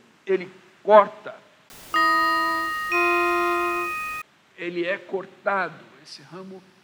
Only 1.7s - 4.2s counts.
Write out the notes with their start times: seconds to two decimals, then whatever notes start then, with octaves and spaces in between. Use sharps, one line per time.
1.94 E4 D#6 A#6
2.92 F4 D#7